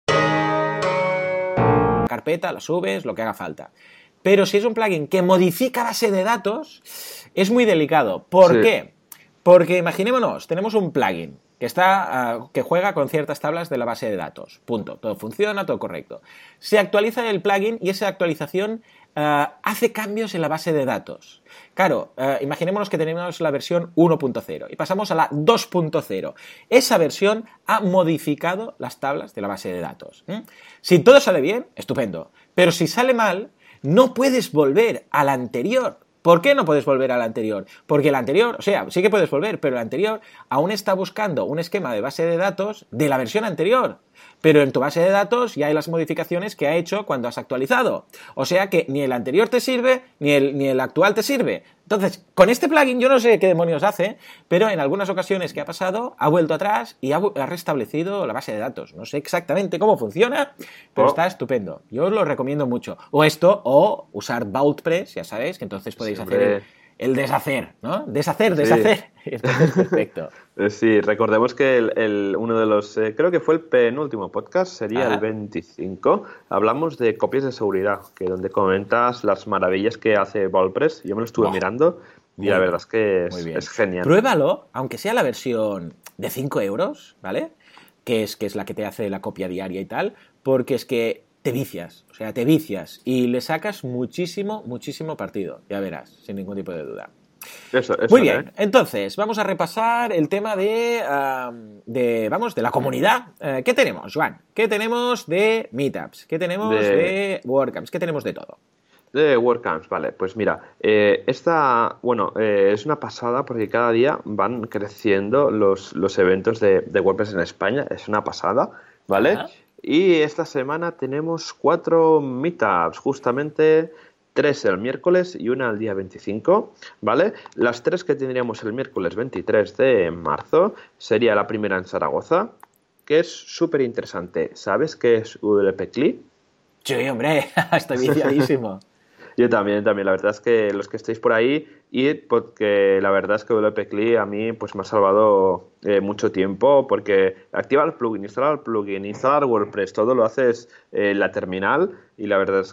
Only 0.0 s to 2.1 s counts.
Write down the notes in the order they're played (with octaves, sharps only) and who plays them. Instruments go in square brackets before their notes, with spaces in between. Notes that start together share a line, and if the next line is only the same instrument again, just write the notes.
[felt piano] D#3 C#5 B6 [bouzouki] G#3 D#4
[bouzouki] F#3
[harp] A#1 [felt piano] A3 A#3